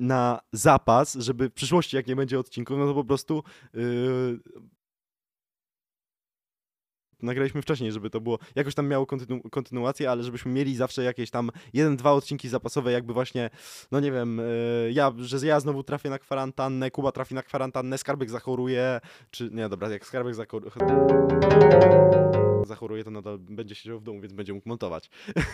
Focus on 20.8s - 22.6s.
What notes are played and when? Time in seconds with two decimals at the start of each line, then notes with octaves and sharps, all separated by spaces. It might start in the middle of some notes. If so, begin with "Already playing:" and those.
Already playing: E2 E3 G3
20.88 C#3
21.09 E2
21.29 E2
21.42 G3
21.50 D#3 G#3
21.61 F#3
21.70 G#2 F3
21.81 F#3
21.91 D#3
22.12 D#3
22.33 G#2